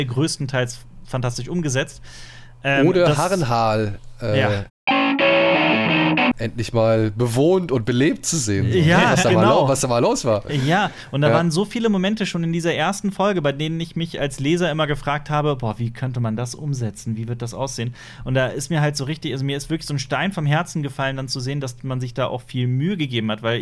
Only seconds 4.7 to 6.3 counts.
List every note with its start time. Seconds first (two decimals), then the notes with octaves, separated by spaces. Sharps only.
4.88 C#4 G5
5.20 E4 G4 C#5
5.53 E2 D4 D#4 A4 E5 F#5
5.73 A2 A3
5.86 E2 D#4
6.18 B3 C#4 D4 C5 F#5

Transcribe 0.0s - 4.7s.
größtenteils fantastisch umgesetzt. Ähm, Ohne Harrenhal äh, ja.